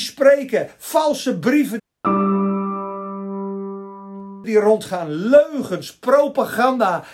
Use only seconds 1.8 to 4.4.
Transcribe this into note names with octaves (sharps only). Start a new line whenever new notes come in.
G3 D6 E6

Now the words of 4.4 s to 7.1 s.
die rondgaan. Leugens, propaganda.